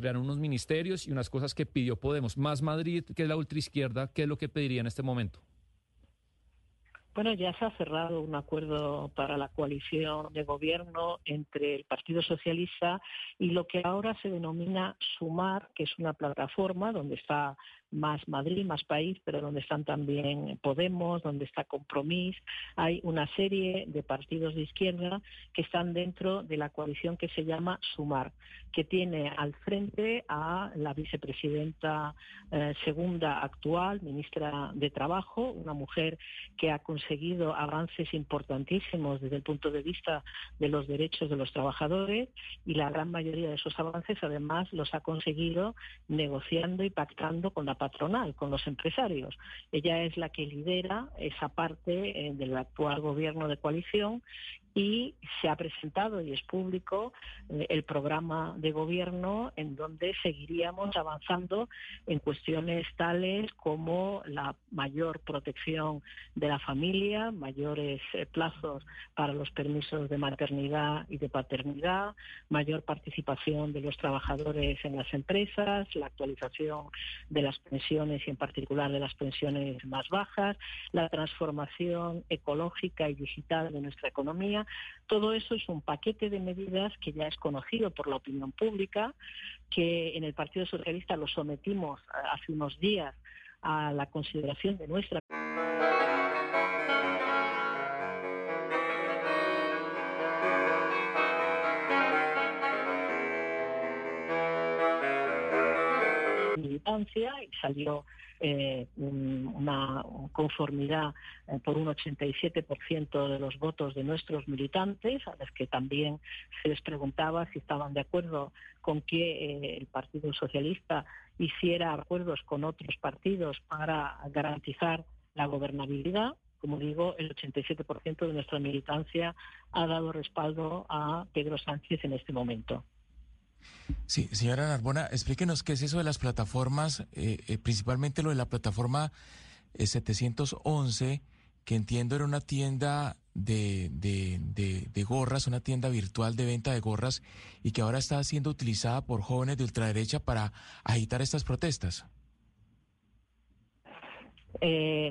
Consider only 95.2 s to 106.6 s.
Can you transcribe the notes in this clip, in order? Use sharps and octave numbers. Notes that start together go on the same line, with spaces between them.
D#2
E3
D#3 E4
F#4
C#4 E4
F#2
F#4
D#3
D#4 F#4
F#2 C#4 E4
D#3
A3 C#4
F#2
C4
F#2 A3 C#4
E3
C#3
F#2
F#2
E3
E3 C4 D#4
A3 C#4
F#2
D#4
C#4 E4
E3
D#4 F#4
F#2
E3
F#2
E3
F#2
E3
F#2 F#4
E3 D#4 F#4
F#2
D#3 C#4 E4
F#2 C#4
C4 D#4
D#3
F#2 A3 C#4
D#3 C#4
G#3 C4
F#2
E2
E3
C3
E2
E2
E3
E2
E3
C#3
E2
E2
E3
C4
D#3 F#3 A3
G#2
F#3